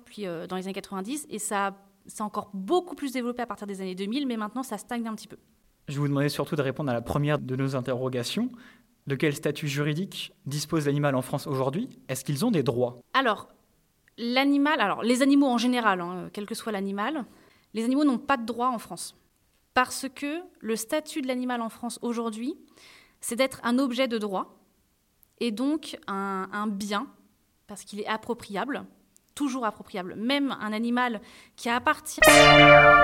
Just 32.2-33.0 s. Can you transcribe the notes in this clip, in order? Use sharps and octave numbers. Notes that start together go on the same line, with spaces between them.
D#5
D3 D5 F5
D3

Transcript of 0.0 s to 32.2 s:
puis euh, dans les années 90, et ça s'est encore beaucoup plus développé à partir des années 2000, mais maintenant ça stagne un petit peu. Je vous demandais surtout de répondre à la première de nos interrogations. De quel statut juridique dispose l'animal en France aujourd'hui? Est-ce qu'ils ont des droits? Alors, l'animal, alors les animaux en général, hein, quel que soit l'animal, les animaux n'ont pas de droit en France. Parce que le statut de l'animal en France aujourd'hui, c'est d'être un objet de droit et donc un, un bien, parce qu'il est appropriable, toujours appropriable. Même un animal qui appartient